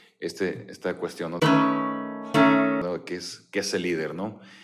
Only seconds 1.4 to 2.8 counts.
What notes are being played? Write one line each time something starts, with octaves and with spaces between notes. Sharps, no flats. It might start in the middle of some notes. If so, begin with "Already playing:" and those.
D#3 A3 C#4 B4
D#3 A3 C#4